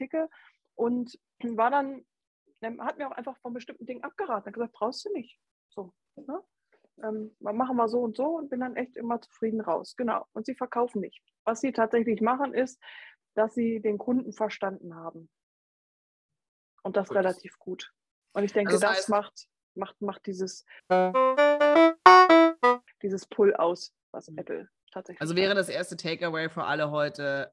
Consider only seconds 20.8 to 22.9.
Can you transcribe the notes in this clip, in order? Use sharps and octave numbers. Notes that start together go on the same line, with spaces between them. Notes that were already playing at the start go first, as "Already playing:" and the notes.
F#3
C4
D4
D4
E4
F#4
E4
B3